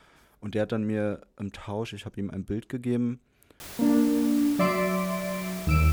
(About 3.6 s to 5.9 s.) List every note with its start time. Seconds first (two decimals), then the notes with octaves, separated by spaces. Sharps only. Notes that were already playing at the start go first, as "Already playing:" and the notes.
3.79 A#3 D4
4.59 F#3 D5 E5 C6 D7
5.67 D#2 E6 D7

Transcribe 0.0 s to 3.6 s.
Und der hat dann mir im Tausch, ich habe ihm ein Bild gegeben,